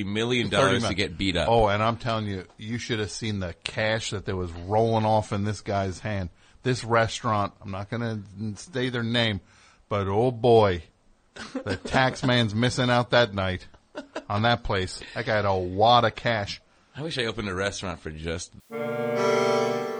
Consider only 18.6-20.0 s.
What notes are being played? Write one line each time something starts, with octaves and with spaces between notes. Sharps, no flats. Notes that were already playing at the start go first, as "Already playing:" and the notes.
B2 D3 A#3
G3 A3